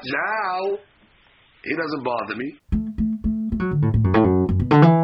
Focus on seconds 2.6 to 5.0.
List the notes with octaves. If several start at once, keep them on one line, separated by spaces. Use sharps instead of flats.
A3
A3
A3
A3
F#3
D3
A2
A2
F#2
A2
F#2
F#2
B2
D3
E3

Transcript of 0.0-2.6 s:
Now, he doesn't bother me.